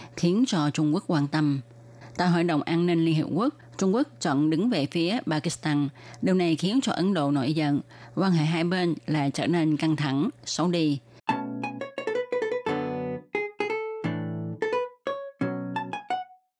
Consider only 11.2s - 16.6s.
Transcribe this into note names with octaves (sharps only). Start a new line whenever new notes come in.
B2 A3 C#4 A5
G#5
C#5
C#5
A4
B4
B4
A4
B4
F#2 D3 F#3 B3 D4 A4
G#4
G#4
A4
A2 E3 A3 D4
A4
B4
C#5
B2 F#3 C#4
A5
G#5
F#5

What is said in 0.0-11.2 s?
khiến cho Trung Quốc quan tâm. Tại Hội đồng An ninh Liên Hiệp Quốc, Trung Quốc chọn đứng về phía Pakistan. Điều này khiến cho Ấn Độ nổi giận. Quan hệ hai bên lại trở nên căng thẳng, xấu đi.